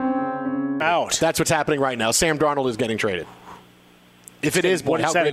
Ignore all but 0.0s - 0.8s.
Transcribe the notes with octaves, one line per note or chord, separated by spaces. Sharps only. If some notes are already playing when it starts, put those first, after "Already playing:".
Already playing: C4 C#4
C#3
C#4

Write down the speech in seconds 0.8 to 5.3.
out. That's what's happening right now. Sam Darnold is getting traded. If it is, boy, what that?